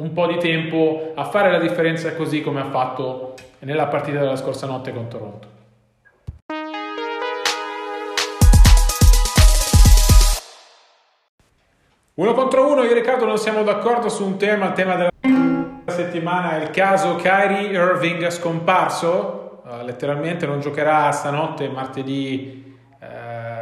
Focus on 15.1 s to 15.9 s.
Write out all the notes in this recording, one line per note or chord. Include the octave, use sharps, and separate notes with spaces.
C3 E3 C4 C#4